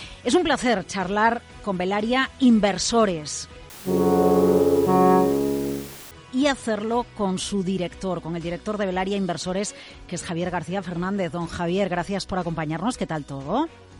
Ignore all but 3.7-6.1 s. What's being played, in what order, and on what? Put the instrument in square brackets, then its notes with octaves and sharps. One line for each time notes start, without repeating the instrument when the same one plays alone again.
[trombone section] F2 C#3 F#3
C#2 C#3 F#3